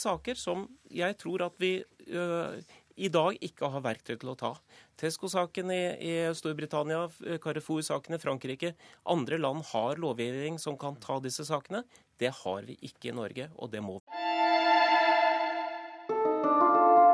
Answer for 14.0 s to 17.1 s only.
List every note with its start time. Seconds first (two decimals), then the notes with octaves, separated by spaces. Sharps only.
14.14 E4 F5 A5
16.09 A4
16.25 D#4
16.43 D4
16.61 F4
16.74 A4
16.97 F4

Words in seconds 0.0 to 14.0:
saker som jeg tror at vi i dag ikke har verktøy til å ta. Tesco-saken i, i Storbritannia, Carrefour-saken i Frankrike. Andre land har lovgivning som kan ta disse sakene. Det har vi ikke i Norge, og det må